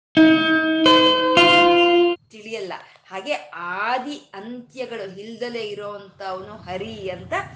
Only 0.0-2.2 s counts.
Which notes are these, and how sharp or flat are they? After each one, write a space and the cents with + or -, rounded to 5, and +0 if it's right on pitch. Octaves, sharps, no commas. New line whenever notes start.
D#4 +40
C5 -40
F4 -5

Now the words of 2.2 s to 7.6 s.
ತಿಳಿಯಲ್ಲ. ಹಾಗೆ ಆದಿ ಅಂತ್ಯಗಳು ಇಲ್ದಲೇ ಇರೋವಂಥ ಅವನು ಹರಿ ಅಂತ